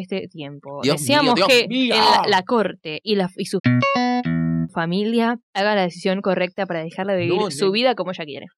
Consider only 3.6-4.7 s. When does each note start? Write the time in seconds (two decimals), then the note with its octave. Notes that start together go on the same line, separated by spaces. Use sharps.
3.66 B2
3.82 C#5
3.96 B3
4.25 E2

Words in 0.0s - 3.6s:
este tiempo. Dios Deseamos mío, que mío. la, corte y, la, y su